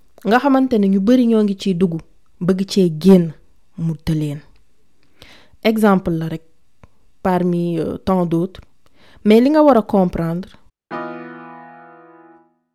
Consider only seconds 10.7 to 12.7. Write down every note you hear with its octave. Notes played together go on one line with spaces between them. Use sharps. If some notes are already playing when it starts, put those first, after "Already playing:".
E3 B3 F4 D#5 D6 F6